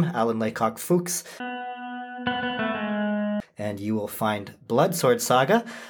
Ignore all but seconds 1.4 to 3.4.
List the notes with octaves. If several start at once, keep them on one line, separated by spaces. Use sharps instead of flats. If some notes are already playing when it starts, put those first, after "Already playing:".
Already playing: B3
B3
B3
A3
G#3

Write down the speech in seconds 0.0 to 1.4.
Alan Laycock Fuchs,